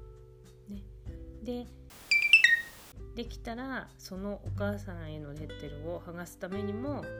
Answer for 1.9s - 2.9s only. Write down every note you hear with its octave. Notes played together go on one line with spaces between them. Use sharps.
D7
D7
E7
A#6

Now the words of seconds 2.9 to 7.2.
できたらそのお母さんへのレッテルを剥がすためにも、